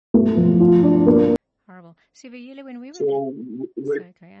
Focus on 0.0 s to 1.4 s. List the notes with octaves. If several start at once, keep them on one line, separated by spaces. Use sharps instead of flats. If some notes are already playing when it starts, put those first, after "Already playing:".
A3
F3
F4
D4
A#3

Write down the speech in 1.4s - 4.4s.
Horrible. Sivuyile, when we were, So we, Sorry,